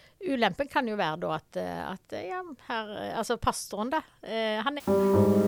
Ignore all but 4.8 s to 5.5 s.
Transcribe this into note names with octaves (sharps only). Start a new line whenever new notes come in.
G3
G#2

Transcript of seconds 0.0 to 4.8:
Ulempen kan jo være da at, eh, at eh, ja, her, altså pastoren, da. Han,